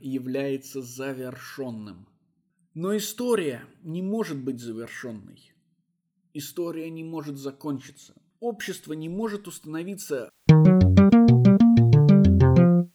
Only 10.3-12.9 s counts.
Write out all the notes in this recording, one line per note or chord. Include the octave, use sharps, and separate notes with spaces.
D#3
F#3
F#2
G3
A#3
B2
G3
A#3
A#2
D3
G3
F2
C3
F3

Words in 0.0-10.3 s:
является завершенным. Но история не может быть завершенной. История не может закончиться. Общество не может установиться